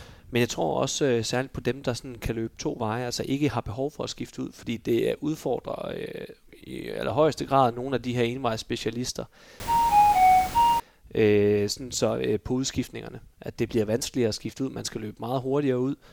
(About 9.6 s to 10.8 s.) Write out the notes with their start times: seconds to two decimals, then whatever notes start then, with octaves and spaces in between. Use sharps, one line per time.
9.67 A#5
9.91 G#5
10.14 F#5
10.55 A#5